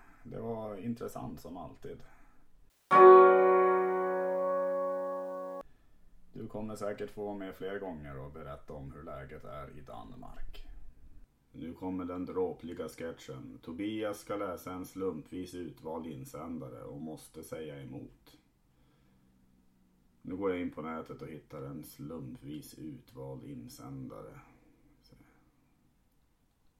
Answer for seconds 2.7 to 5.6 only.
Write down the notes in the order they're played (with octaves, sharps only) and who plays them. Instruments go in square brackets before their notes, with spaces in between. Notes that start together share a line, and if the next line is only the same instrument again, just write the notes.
[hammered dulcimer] F#3 C#4 B4 D5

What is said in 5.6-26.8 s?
Du kommer säkert få med fler gånger och berätta om hur läget är i Danmark. Nu kommer den dråpliga sketchen. Tobias ska läsa en slumpvis utvald insändare och måste säga emot. Nu går jag in på nätet och hittar en slumpvis utvald insändare.